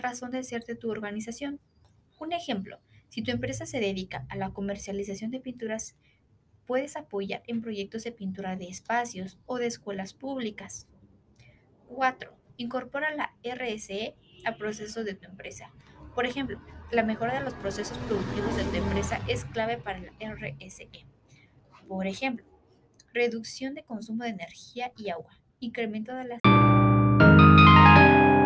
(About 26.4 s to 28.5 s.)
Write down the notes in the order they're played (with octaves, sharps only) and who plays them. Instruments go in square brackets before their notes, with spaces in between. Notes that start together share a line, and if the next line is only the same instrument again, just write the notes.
[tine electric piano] C2 A#2 G3 D4 D6
F2 D#3 G#3 D#4 F6
D#6
D#6
C6
A#5
G#5
C3 G3 D4 G#5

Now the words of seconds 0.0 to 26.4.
razón de ser de tu organización. Un ejemplo, si tu empresa se dedica a la comercialización de pinturas, puedes apoyar en proyectos de pintura de espacios o de escuelas públicas. 4. Incorpora la RSE a procesos de tu empresa. Por ejemplo, la mejora de los procesos productivos de tu empresa es clave para la RSE. Por ejemplo, reducción de consumo de energía y agua, incremento de la